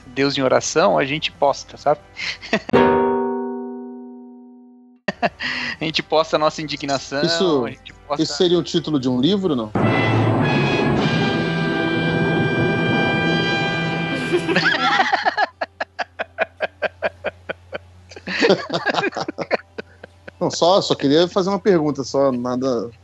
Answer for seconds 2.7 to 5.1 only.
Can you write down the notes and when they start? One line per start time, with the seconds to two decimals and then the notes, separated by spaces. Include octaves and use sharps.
2.73 B3 G4 A#4 C#5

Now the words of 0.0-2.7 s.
Deus em oração, a gente posta, sabe?